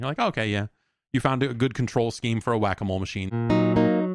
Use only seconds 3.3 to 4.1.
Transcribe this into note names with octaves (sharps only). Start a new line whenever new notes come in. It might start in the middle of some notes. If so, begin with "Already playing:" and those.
Already playing: A#2
F#3 D#4
A#3 D#4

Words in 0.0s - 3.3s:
You're like okay yeah. You found a good control scheme for a whack-a-mole machine.